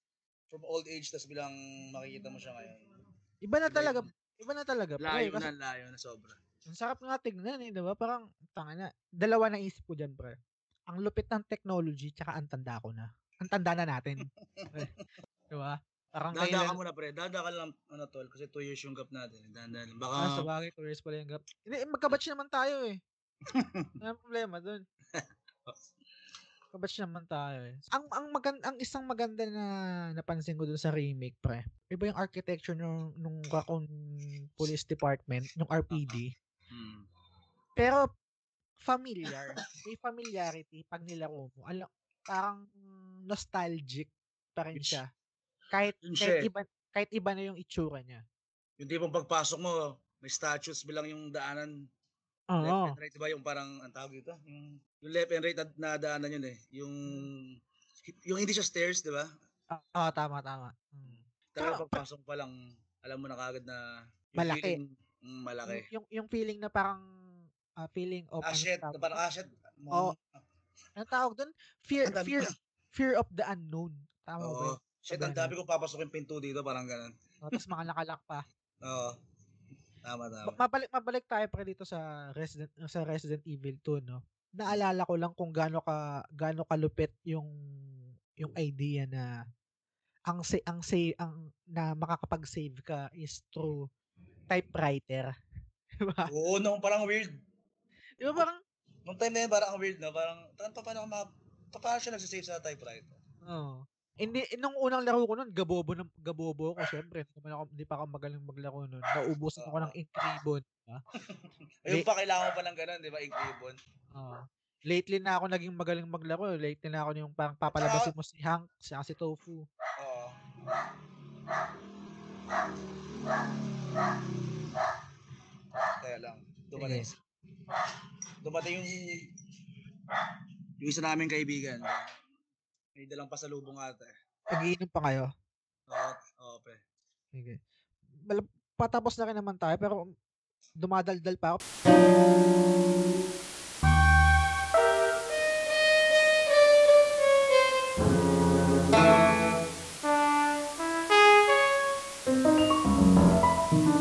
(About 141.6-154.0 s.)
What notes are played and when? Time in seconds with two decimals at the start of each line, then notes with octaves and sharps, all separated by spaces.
141.85 F3 F#3 D4 D#4 F4
143.83 D#2 G5 C#6
144.74 G4 A#4 E5
145.30 D#5
145.68 D#5
146.12 D#5
146.48 D5
146.87 D5
147.19 C#5
147.50 C5
147.97 F2 C#3
148.93 E3 A3
150.04 D4
150.79 E4
151.10 G#4
151.48 C#5
152.27 C4
152.45 D#4
152.58 F7
152.70 C#6
152.85 C#2
152.98 F#1
153.16 F1
153.31 E5
153.43 B5
153.57 E5
153.72 D#3
153.86 D4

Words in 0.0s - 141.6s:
from old age tas bilang makikita mo siya ngayon. Iba na talaga, iba na talaga. pre, Layo kasi na, layo na sobra. Ang sarap nga tignan eh, di ba? Parang, tanga na. Dalawa na isip ko dyan, pre. Ang lupit ng technology, tsaka ang tanda ko na. Ang tanda na natin. di ba? Parang Dada ka kailan... muna pre, dada ka lang ano tol kasi 2 years yung gap natin. Dada lang. Baka Ah, sa bagay, two years pala yung gap. Hindi, magkabatch naman tayo eh. Wala problema dun. Kabatch naman tayo eh. Ang, ang, magan, ang isang maganda na napansin ko dun sa remake, pre. Iba yung architecture nung, nung Raccoon Police Department, nung RPD. hmm. Pero familiar. May familiarity pag nilaro mo. Alam, parang nostalgic pa rin siya. Kahit, Yun kahit siya eh. iba, kahit iba na yung itsura niya. Yung tipong pagpasok mo, may statues bilang yung daanan Oo. left and right, di ba? Yung parang, ang tawag dito? Yung, yung left and right na, na daanan yun eh. Yung, yung hindi siya stairs, di ba? Ah, ah, tama, tama. Mm. Talaga Tsaka- pagpasok pa lang, alam mo na kagad na yung Malaki. feeling, mm, malaki. Yung, yung, yung feeling na parang ah, feeling of Ah, shit. parang, ah, shit. Oo. Anong tawag doon? Fear, Ang dami fear, pa. fear of the unknown. Tama ba? Oo. Shit, ang dami ko papasukin pinto dito, parang ganun. Oh, Tapos mga nakalak pa. Oo. Tama, tama. Ma- mabalik mabalik tayo pre dito sa Resident sa Resident Evil 2 no. Naalala ko lang kung gaano ka gaano kalupit yung yung idea na ang sa ang say ang na makakapag-save ka is through typewriter. Di ba? Oo, nung parang weird. Di ba parang Nung time na yun, parang ang weird na. Parang, pa- paano, ma, pa- paano siya nagsisave sa typewriter? oh. Hindi nung unang laro ko noon, gabobo ng gabobo ko syempre. Hindi, pa ako, hindi pa ako magaling maglaro noon. Naubusan ako ng ink ribbon. Ayun Di- pa, kailangan mo pa ng ganun, di ba? Ink ribbon. Oh. Lately na ako naging magaling maglaro. Lately na ako yung parang papalabasin mo si Hank, siya si Tofu. Oo. Kaya lang. Dumating. Dumating yung yung isa naming kaibigan. May dalang pasalubong ata. eh. Pag-iinom pa kayo. Oo, oo, pre. Sige. Mal- patapos na rin naman tayo pero dumadaldal pa ako.